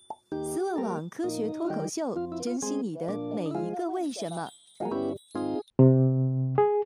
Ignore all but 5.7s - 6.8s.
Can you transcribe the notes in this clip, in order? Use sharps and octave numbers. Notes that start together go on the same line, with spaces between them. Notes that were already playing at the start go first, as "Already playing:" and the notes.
C3
G#4